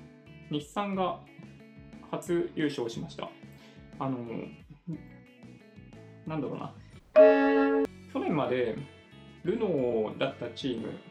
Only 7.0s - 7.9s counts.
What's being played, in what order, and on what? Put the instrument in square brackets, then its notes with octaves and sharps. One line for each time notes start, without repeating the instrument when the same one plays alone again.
[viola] C#4 A4 [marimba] D#5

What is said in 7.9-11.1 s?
去年までルノーだったチーム